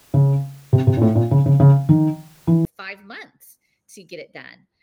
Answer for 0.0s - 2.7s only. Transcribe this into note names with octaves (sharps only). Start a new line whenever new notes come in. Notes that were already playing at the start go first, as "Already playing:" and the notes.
C#3
C3
C3
A#2
A2
A#2
C#3
C#3
C#3
D#3
E3